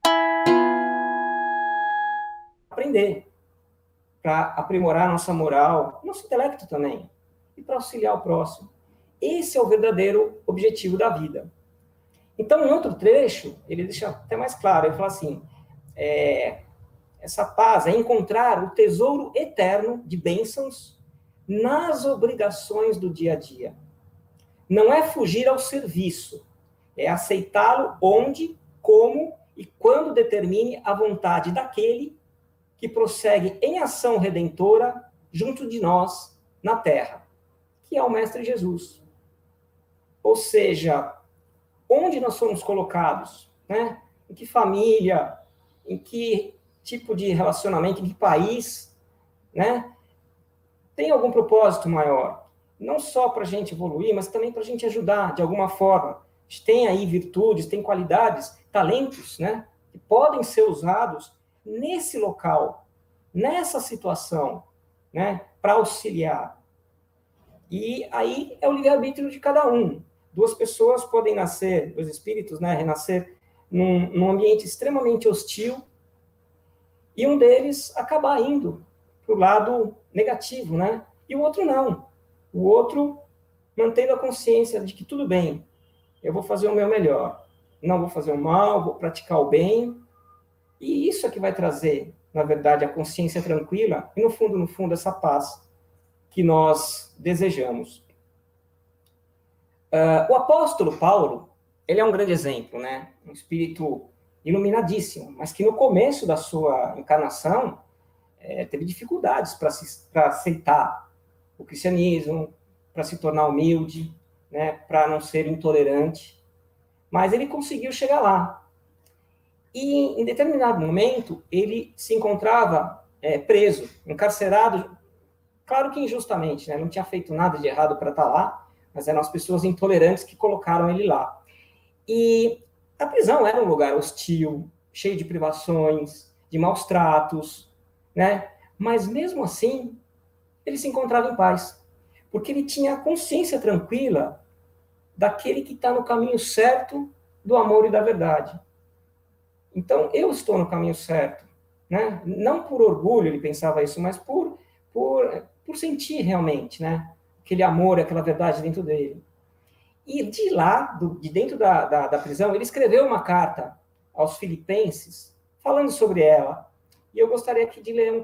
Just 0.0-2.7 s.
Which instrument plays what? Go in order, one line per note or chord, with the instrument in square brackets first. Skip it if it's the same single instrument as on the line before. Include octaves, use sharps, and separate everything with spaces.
[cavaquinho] E4 [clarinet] G#5
[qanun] B3 F4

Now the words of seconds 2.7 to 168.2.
aprender. para aprimorar nossa moral, nosso intelecto também, e para auxiliar o próximo. Esse é o verdadeiro objetivo da vida. Então, em outro trecho, ele deixa até mais claro, ele fala assim, é, essa paz é encontrar o tesouro eterno de bênçãos nas obrigações do dia a dia. Não é fugir ao serviço, é aceitá-lo onde, como e quando determine a vontade daquele que prossegue em ação redentora junto de nós na terra, que é o Mestre Jesus. Ou seja, onde nós somos colocados, né? Em que família, em que tipo de relacionamento, em que país, né? Tem algum propósito maior, não só para a gente evoluir, mas também para a gente ajudar de alguma forma. A gente tem aí virtudes, tem qualidades, talentos, né? Que podem ser usados nesse local, nessa situação, né? Para auxiliar. E aí é o livre-arbítrio de cada um. Duas pessoas podem nascer, dois espíritos, né? Renascer num, num ambiente extremamente hostil e um deles acabar indo para o lado negativo, né? E o outro não. O outro mantendo a consciência de que tudo bem, eu vou fazer o meu melhor. Não vou fazer o mal, vou praticar o bem. E isso é que vai trazer, na verdade, a consciência tranquila e, no fundo, no fundo, essa paz que nós desejamos. Uh, o apóstolo Paulo, ele é um grande exemplo, né? Um espírito iluminadíssimo, mas que no começo da sua encarnação é, teve dificuldades para aceitar o cristianismo, para se tornar humilde, né, para não ser intolerante, mas ele conseguiu chegar lá. E em determinado momento ele se encontrava é, preso, encarcerado, claro que injustamente, né, não tinha feito nada de errado para estar tá lá, mas eram as pessoas intolerantes que colocaram ele lá. E a prisão era um lugar hostil, cheio de privações, de maus tratos, né? Mas mesmo assim, ele se encontrava em paz, porque ele tinha a consciência tranquila daquele que está no caminho certo do amor e da verdade. Então, eu estou no caminho certo, né? Não por orgulho ele pensava isso, mas por por, por sentir realmente, né? Aquele amor, aquela verdade dentro dele. E de lá, do, de dentro da, da, da prisão, ele escreveu uma carta aos filipenses falando sobre ela. E eu gostaria aqui de ler um